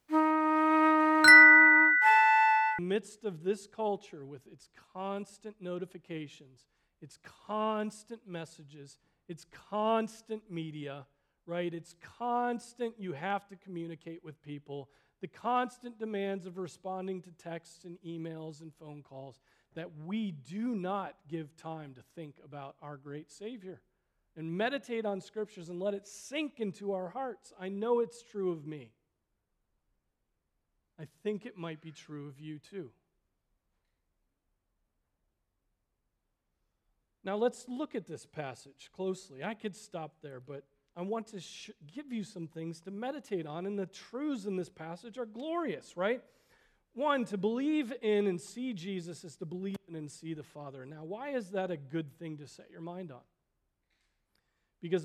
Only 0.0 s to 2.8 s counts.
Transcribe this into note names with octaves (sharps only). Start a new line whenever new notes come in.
D#4
F#6 B6
A5